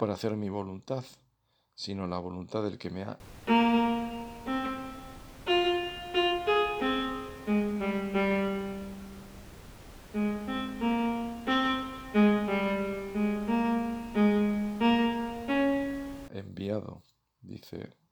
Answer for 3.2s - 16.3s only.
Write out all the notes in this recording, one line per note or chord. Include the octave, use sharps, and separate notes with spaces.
A#3
C4
F4
F4
G#4
C4
G#3
G3
G3
G#3
C4
A#3
C4
G#3
G3
G#3
A#3
G#3
A#3
C#4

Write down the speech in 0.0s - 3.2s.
para hacer mi voluntad, sino la voluntad del que me ha